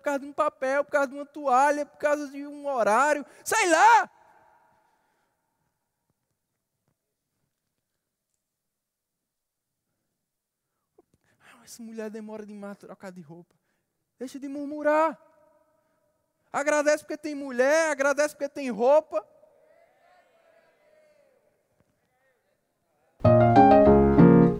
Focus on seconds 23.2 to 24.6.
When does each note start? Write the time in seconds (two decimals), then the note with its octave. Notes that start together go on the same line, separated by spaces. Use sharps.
23.24 A#2 D#5
23.40 F5
23.56 G#3 C#4 G5
23.71 D#5
23.85 C#2 G#4
24.17 C#3 F3 A#3